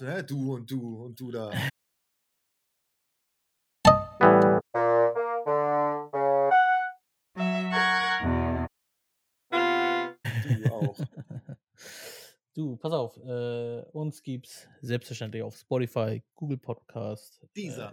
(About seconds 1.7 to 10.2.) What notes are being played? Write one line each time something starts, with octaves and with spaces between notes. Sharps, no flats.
D#5 A5
A2 E3 G3 B3
A#2
A#3
D3
C#3
F#5
F#3 E5
A#4 F#5 C#6 G#6
E2 B2
C3 B3 F4 F#4 B4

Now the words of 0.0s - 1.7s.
Ne? Du und du und du da.